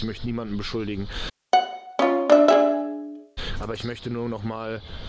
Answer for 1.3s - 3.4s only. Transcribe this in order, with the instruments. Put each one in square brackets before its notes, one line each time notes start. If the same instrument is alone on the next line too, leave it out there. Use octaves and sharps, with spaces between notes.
[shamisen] F#5
C#4 D#4 F4
D4 E5
D4 G#4 E5